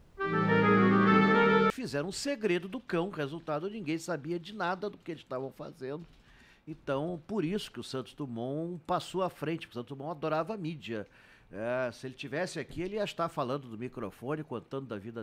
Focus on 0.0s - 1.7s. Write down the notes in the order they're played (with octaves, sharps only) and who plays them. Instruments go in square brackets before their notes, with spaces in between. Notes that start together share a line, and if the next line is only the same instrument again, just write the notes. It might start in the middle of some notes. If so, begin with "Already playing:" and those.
[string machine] A2 E3 G3 C4 D#4 [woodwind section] G4
[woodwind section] A4
A#4
G#4
F#4
G4
[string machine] D#3 G3 A#3 D#4 G4 [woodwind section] A4
[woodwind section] A4
A#4
A4